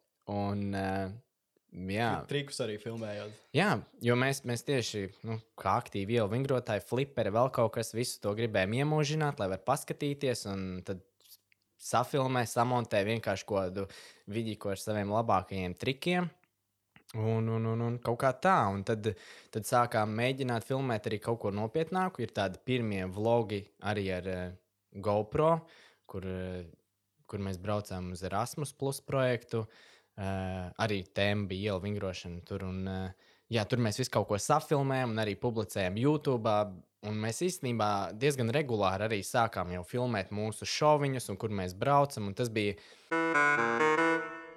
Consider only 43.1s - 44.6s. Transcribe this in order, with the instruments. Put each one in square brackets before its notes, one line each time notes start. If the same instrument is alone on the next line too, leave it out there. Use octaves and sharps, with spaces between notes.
[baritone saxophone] E3
D3
A#2
D#3
E3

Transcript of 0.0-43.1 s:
Un, uh, jā, Trikus arī filmējot. Jā, jo mēs, mēs tieši nu, kā aktīvi ielu vingrotāji, fliperi, vēl kaut kas, visu to gribējām iemūžināt, lai varētu paskatīties. Un tad safilmē, samontē vienkārši kādu video ar saviem labākajiem trikiem. Un, un, un, un kaut kā tā. Un tad, tad sākām mēģināt filmēt arī kaut ko nopietnāku. Ir tādi pirmie vlogi arī ar uh, GoPro, kur, uh, kur mēs braucām uz Erasmus Plus projektu. Uh, arī tēma bija iela vingrošana tur. Un, uh, jā, tur mēs visu kaut ko safilmējām un arī publicējām YouTube. Un mēs īstenībā diezgan regulāri arī sākām jau filmēt mūsu šoviņus, un kur mēs braucam. Tas bija